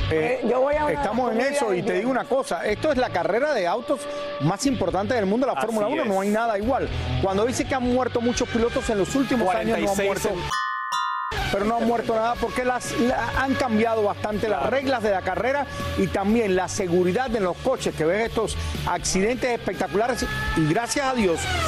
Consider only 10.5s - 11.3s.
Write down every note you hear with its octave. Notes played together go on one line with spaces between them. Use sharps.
C6 D6 D#6 F#6 A6 A#6
B5 C6 D#6 F6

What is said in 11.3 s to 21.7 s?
pero no han muerto nada porque las, la- han cambiado bastante las reglas de la carrera y también la seguridad en los coches, que ves estos accidentes espectaculares y gracias a Dios